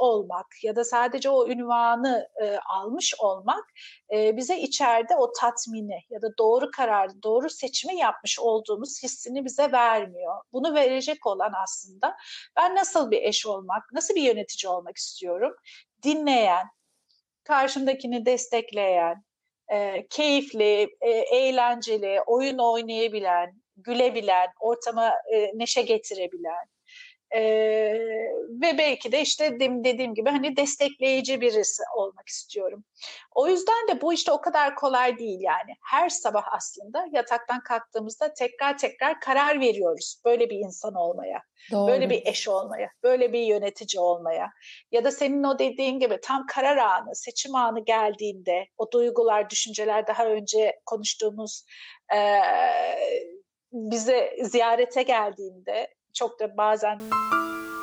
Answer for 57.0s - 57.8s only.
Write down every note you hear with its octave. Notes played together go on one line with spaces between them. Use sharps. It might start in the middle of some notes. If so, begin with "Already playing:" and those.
Already playing: A3
C6 E6
E4 D6 F6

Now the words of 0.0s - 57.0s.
olmak ya da sadece o ünvanı e, almış olmak e, bize içeride o tatmini ya da doğru kararı, doğru seçimi yapmış olduğumuz hissini bize vermiyor. Bunu verecek olan aslında ben nasıl bir eş olmak, nasıl bir yönetici olmak istiyorum? Dinleyen, karşımdakini destekleyen, e, keyifli, e, eğlenceli, oyun oynayabilen, gülebilen, ortama e, neşe getirebilen, ee, ve belki de işte dediğim gibi hani destekleyici birisi olmak istiyorum. O yüzden de bu işte o kadar kolay değil yani. Her sabah aslında yataktan kalktığımızda tekrar tekrar karar veriyoruz böyle bir insan olmaya. Doğru. Böyle bir eş olmaya, böyle bir yönetici olmaya. Ya da senin o dediğin gibi tam karar anı, seçim anı geldiğinde o duygular, düşünceler daha önce konuştuğumuz e, bize ziyarete geldiğinde çok da bazen